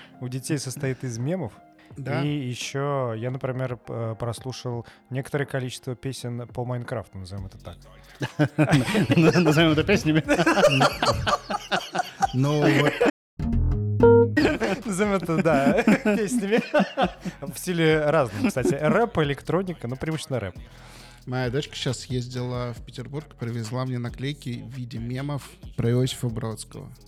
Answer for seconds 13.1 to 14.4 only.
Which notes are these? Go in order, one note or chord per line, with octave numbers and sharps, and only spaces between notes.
D#2 A#3
E1
G#2
G#2 B3 F4 A#4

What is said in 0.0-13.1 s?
у детей состоит из мемов, Да. И еще я, например, э, прослушал некоторое количество песен по Майнкрафту, назовем это так. Назовем это песнями. Ну,